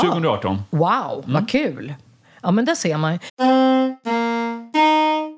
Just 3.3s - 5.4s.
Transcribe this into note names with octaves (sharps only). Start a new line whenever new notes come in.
C4
A#3
D#4